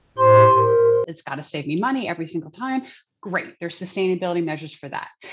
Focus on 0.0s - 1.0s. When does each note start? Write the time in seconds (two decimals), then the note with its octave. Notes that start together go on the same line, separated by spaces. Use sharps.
0.18 A2 G4 C5 C6
0.57 A#4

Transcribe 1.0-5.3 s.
It's got to save me money every single time. Great there's sustainability measures for that.